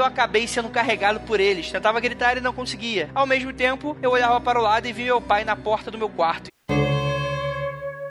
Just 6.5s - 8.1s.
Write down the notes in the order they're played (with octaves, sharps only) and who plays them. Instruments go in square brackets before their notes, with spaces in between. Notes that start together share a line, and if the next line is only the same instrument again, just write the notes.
[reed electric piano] C#2 [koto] D3 [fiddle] C5 [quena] C#5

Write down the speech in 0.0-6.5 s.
eu acabei sendo carregado por eles. Tentava gritar e não conseguia. Ao mesmo tempo, eu olhava para o lado e vi meu pai na porta do meu quarto.